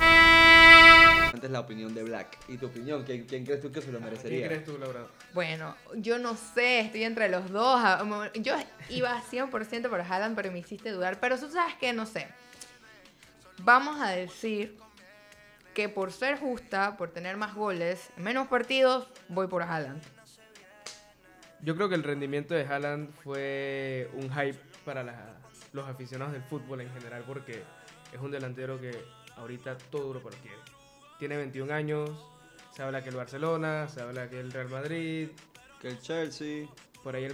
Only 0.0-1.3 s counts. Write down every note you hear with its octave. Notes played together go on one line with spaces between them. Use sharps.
E4